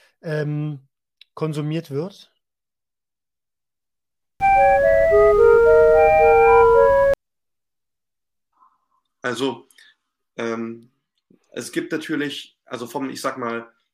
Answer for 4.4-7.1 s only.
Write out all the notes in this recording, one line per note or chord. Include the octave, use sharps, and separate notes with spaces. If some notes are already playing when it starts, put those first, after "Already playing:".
Already playing: G5
C#5
E5
G#4
A#4
D#5
G5
A#4
B5
C#5